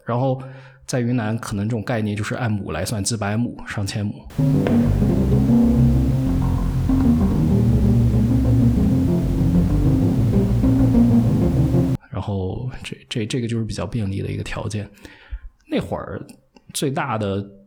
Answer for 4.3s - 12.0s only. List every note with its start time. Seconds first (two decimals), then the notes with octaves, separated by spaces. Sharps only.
4.38 D3 C4
4.53 G2
4.69 G2 A#3
4.85 G1
5.01 C3 G#3
5.09 F3
5.16 C2 G3
5.32 C3 G#3
5.48 C3 A#3
5.63 C2
5.78 C2
5.95 C3
6.11 C3
6.27 F1
6.41 F1
6.57 F1
6.73 F1
6.88 F1 C4
7.04 D#2 A#3
7.20 F1 G3
7.31 D3
7.35 D#2 D#3
7.51 A#2 G3
7.67 C2
7.73 G#3
7.83 A#2 G3
7.98 C2
8.13 A#2 G#3
8.30 C2 C4
8.45 A#2 C4
8.60 C2 A#3
8.76 F2 G#3
8.91 C3
9.07 C3 F3
9.22 G1
9.38 F2 D#3
9.54 G1 F3
9.70 G1 D3
9.85 C3 D#3
10.01 G#2 F3
10.17 A#1
10.33 A#1 G3
10.48 A#1
10.63 A#1 C4
10.79 A#1 C4
10.94 A#1 A#3
11.10 G#2 A#3
11.26 C3 D#3
11.41 D2 F3
11.57 C3 D#3
11.73 C3 F3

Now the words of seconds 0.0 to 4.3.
然后在云南，可能这种概念就是按亩来算，几百亩、上千亩。